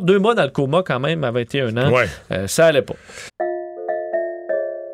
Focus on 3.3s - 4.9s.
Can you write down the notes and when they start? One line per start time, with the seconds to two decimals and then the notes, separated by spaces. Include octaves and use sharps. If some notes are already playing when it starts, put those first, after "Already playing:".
3.40 F4 D#5 F5
3.77 A4 C5
3.88 D#5 F5
4.12 F4 D5 E5
4.49 G#4 C5 C#5 D#5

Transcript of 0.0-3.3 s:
Deux mois dans le coma quand même à 21 ans. Ouais. Euh, ça allait pas.